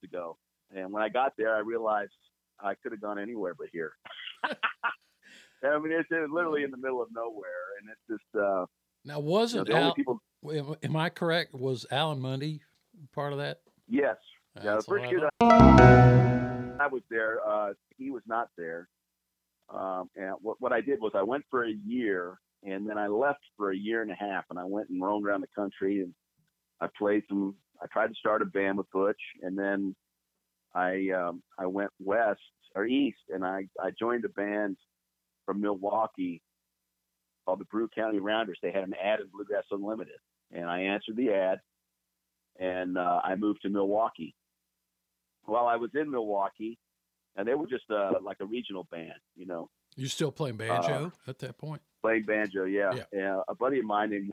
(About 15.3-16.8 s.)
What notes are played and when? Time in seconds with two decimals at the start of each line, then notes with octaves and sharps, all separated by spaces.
15.41 A#3
15.50 E5
15.60 C2
15.78 B2 F#5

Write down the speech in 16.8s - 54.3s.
I was there, uh, he was not there. Um, and what, what I did was I went for a year and then I left for a year and a half and I went and roamed around the country and I played some, I tried to start a band with Butch and then I, um, I went west or east and I, I joined a band from Milwaukee called the Brew County Rounders. They had an ad in Bluegrass Unlimited and I answered the ad and, uh, I moved to Milwaukee while I was in Milwaukee, and they were just uh, like a regional band, you know, You still playing banjo at that point? playing banjo. Yeah. Yeah. yeah. A buddy of mine named